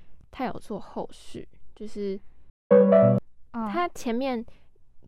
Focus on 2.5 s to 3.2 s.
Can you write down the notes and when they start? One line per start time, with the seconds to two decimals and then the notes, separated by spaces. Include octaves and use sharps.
2.71 G3 B4 C#5
2.92 D5 E5
3.02 B2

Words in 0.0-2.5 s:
它有做后续，就是